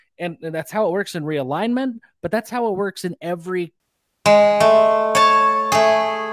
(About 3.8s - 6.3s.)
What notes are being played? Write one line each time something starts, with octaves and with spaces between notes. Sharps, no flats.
G#3
A3
C#5 A5
A3 G#4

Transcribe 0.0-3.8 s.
And, and that's how it works in realignment, but that's how it works in every